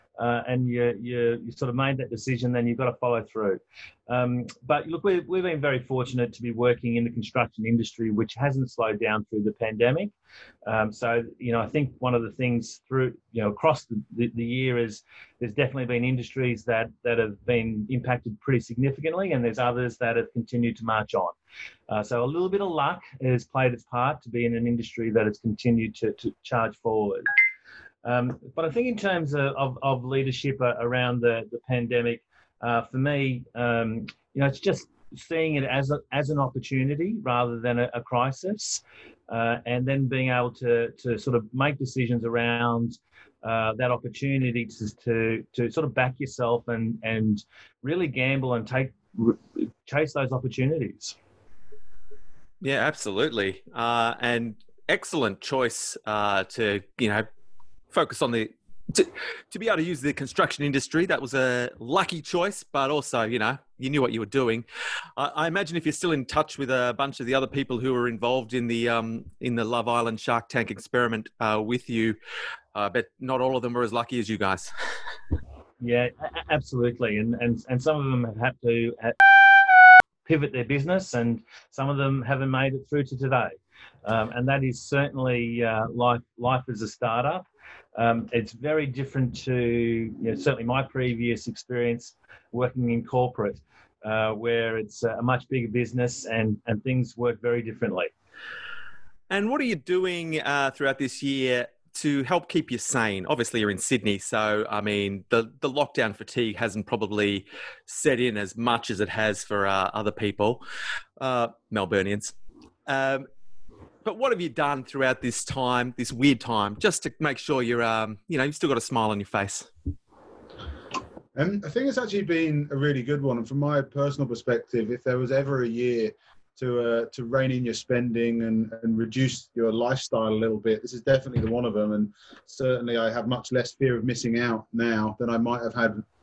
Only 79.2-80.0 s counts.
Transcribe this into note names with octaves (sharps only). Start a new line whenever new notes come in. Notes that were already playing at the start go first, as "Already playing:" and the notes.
Already playing: G5
F#5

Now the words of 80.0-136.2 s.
pivot their business and some of them haven't made it through to today um, and that is certainly uh, life life as a startup um, it's very different to you know, certainly my previous experience working in corporate, uh, where it's a much bigger business and, and things work very differently. And what are you doing uh, throughout this year to help keep you sane? Obviously, you're in Sydney, so I mean, the the lockdown fatigue hasn't probably set in as much as it has for uh, other people, uh, Melburnians. Um, but what have you done throughout this time, this weird time, just to make sure you're, um, you know, you've still got a smile on your face? Um, I think it's actually been a really good one. And from my personal perspective, if there was ever a year to uh, to rein in your spending and, and reduce your lifestyle a little bit, this is definitely the one of them. And certainly, I have much less fear of missing out now than I might have had